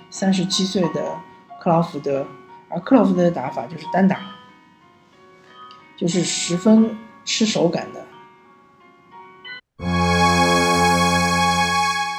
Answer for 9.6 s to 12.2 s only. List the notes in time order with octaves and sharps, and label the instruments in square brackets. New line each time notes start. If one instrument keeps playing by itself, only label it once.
[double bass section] F2 [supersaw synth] G#5 C#6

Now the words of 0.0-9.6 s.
三十七岁的克劳福德，而克劳福德的打法就是单打。就是十分吃手感的，